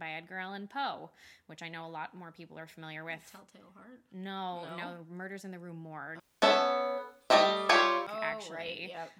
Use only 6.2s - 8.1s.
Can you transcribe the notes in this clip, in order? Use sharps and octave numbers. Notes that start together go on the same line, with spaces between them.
B3 C#4 A4 E5
G3 A3 G4 D#5 E5
G3 F4 G4 C#5 E5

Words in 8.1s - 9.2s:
Oh, actually, right, yep.